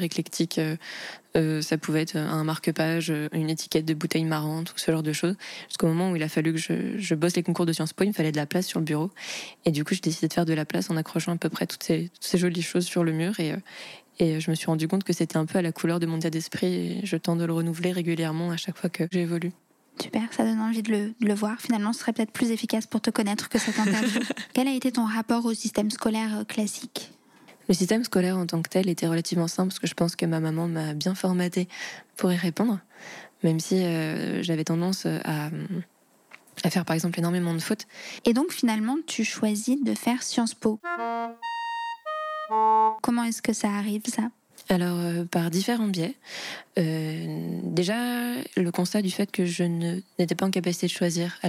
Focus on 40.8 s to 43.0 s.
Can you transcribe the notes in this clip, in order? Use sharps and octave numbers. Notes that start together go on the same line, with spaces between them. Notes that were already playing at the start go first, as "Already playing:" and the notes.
F4
A#3
A#5
D#5
A3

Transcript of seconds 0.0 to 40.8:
éclectiques. ça pouvait être un marque-page, une étiquette de bouteille marrante ou ce genre de choses. Jusqu'au moment où il a fallu que je, je, bosse les concours de Sciences Po, il me fallait de la place sur le bureau. Et du coup, j'ai décidé de faire de la place en accrochant à peu près toutes ces, toutes ces jolies choses sur le mur. Et, et je me suis rendu compte que c'était un peu à la couleur de mon état d'esprit et je tente de le renouveler régulièrement à chaque fois que j'évolue. Super, ça donne envie de le, de le, voir. Finalement, ce serait peut-être plus efficace pour te connaître que cette interview. Quel a été ton rapport au système scolaire classique? Le système scolaire en tant que tel était relativement simple parce que je pense que ma maman m'a bien formaté pour y répondre, même si euh, j'avais tendance à, à faire par exemple énormément de fautes. Et donc finalement, tu choisis de faire Sciences Po.